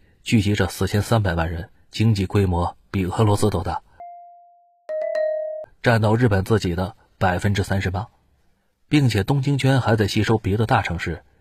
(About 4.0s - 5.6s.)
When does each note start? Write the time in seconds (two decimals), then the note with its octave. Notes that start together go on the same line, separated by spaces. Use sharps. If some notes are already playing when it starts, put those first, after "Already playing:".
Already playing: F5
4.89 D#5
5.02 E5
5.15 D#5